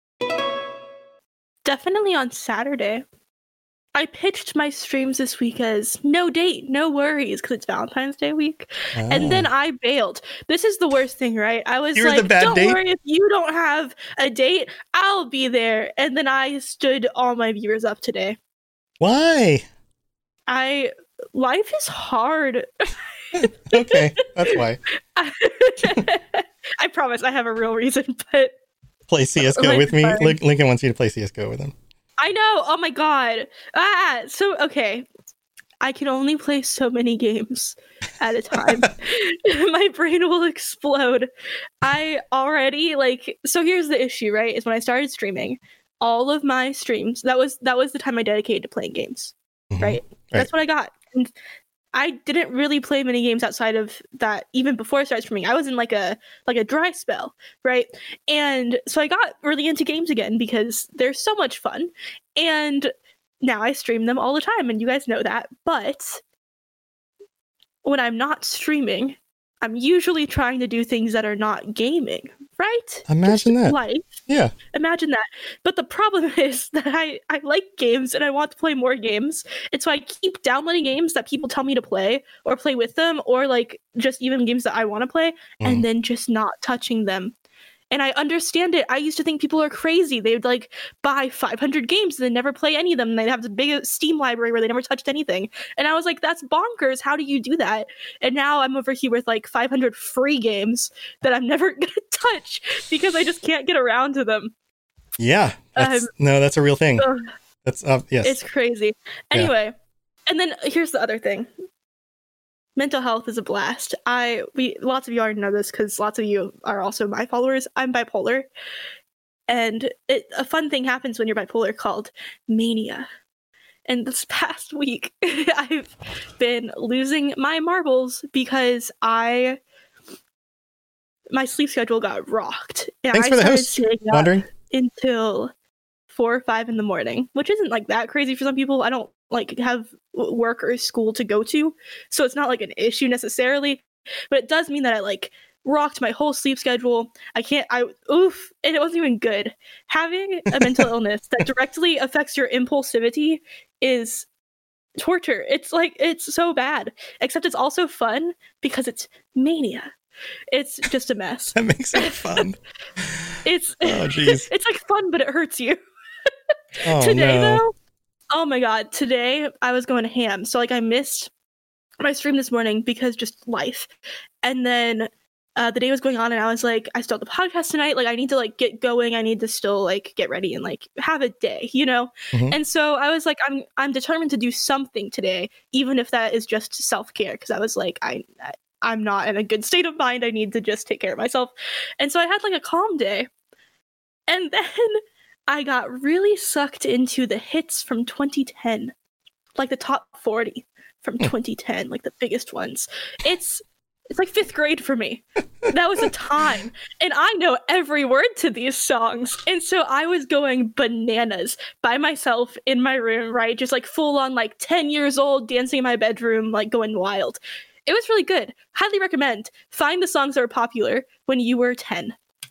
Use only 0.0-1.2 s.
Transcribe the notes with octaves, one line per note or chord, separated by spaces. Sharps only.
B4
E5
C#5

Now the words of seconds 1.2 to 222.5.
definitely on Saturday. I pitched my streams this week as no date, no worries, because it's Valentine's Day week. And oh. then I bailed. This is the worst thing, right? I was You were the like, don't date? worry if you don't have a date, I'll be there. And then I stood all my viewers up today. why? I life is hard. Okay, that's why. I promise I have a real reason, but Play CS:GO with me. Lincoln wants you to play CS:GO with him. I know. Oh my god. Ah, so okay. I can only play so many games at a time. my brain will explode. I already like so here's the issue, right? Is when I started streaming, all of my streams, that was that was the time I dedicated to playing games. Mhm. Right? That's what I got. And I didn't really play many games outside of that even before I started streaming. I was in like a like a dry spell, right? And so I got really into games again because they're so much fun. And now I stream them all the time and you guys know that. But when I'm not streaming, I'm usually trying to do things that are not gaming, right? Imagine Just that. Life. Yeah. Imagine that. But the problem is that I, I like games and I want to play more games. And so I keep downloading games that people tell me to play or play with them or like just even games that I want to play Mm. and then just not touching them. And I understand it. I used to think people are crazy. They would like buy 500 games and then never play any of them. And they'd have this big Steam library where they never touched anything. And I was like, that's bonkers. How do you do that? And now I'm over here with like 500 free games that I'm never going to touch because I just can't get around to them. Yeah. That's, Um, no, that's a real thing. Ugh. That's uh, yes. It's crazy. Yeah. Anyway, and then here's the other thing. Mental health is a blast. I we lots of you already know this because lots of you are also my followers. I'm bipolar, and it, a fun thing happens when you're bipolar called mania. And this past week, I've been losing my marbles because I my sleep schedule got rocked. And Thanks I for the started host. staying up Wondering. until four or five in the morning, which isn't like that crazy for some people. I don't like have work or school to go to, so it's not like an issue necessarily. But it does mean that I like rocked my whole sleep schedule. I can't I oof, and it wasn't even good. Having a mental illness that directly affects your impulsivity is torture. It's like it's so bad. Except it's also fun because it's mania. It's just a mess. That makes it fun. It's Oh, jeez. it's like fun, but it hurts you. Oh, today no. though, oh my god, today I was going ham. So like I missed my stream this morning because just life. And then uh, the day was going on and I was like, I still have the podcast tonight. Like I need to like get going. I need to still like get ready and like have a day, you know? Mhm. And so I was like, I'm I'm determined to do something today, even if that is just self-care. Because I was like, I I- I'm not in a good state of mind. I need to just take care of myself. And so I had like a calm day. And then I got really sucked into the hits from 2010, like the top 40 from hmm. 2010, like the biggest ones. It's it's like fifth grade for me. That was a time, and I know every word to these songs, and so I was going bananas by myself in my room, right, just like full on like 10 years old, dancing in my bedroom, like going wild. It was really good. Highly recommend. Find the songs that were popular when you were 10,